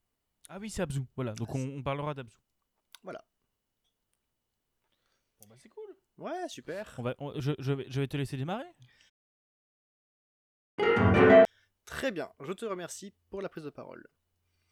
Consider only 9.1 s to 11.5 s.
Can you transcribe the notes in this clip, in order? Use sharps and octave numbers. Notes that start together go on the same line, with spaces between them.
G#4 A#4
C#2 F#2 A2
G#3 C4 F4 F#4 A4 D5
A#4 E5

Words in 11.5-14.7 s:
Très bien, je te remercie pour la prise de parole.